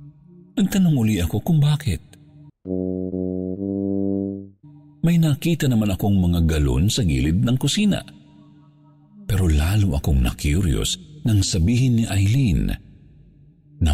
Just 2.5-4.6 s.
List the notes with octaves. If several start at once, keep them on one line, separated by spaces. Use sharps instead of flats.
F#2
F#2
G2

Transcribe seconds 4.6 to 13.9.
May nakita naman akong mga galon sa gilid ng kusina. Pero lalo akong na-curious nang sabihin ni Eileen na